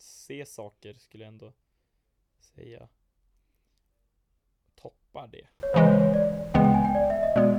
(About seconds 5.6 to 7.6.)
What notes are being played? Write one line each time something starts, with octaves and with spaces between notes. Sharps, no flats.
C#5
C#3 E3 G#3 C5
C#5
C#5
D5
C#2 C#3 E3 G#3 B3 G5
G5
G#5
G5
D5
E5
D#5
B2 G#3 B3 D5